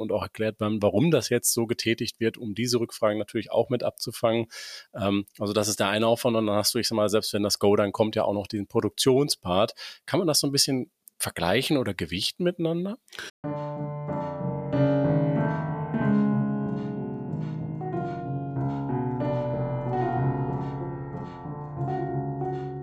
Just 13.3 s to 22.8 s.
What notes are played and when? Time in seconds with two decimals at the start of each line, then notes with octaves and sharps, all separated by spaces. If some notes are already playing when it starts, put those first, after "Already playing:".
13.44 D3 D4
13.77 D3
14.08 F2 D4
14.40 F#1
14.73 C#3 D4
15.04 G#1
15.36 F2 A3
15.68 D3
15.94 A3
16.00 C#3 G#3
16.33 C#3
16.65 B1
16.97 B2
17.29 G#1
17.60 G#1
17.81 F#4
17.93 F#1 F4
18.25 C#3
18.56 C#2
18.89 B2
19.20 F1 D4
19.53 F1
19.85 B2
19.93 F#4
20.01 F4
20.09 F#4
20.17 C#2
20.48 F2
20.80 F3
21.13 F2
21.45 D3
21.76 C#2 F4
21.88 F#4
21.97 F4
22.08 C#2
22.41 F3 F#4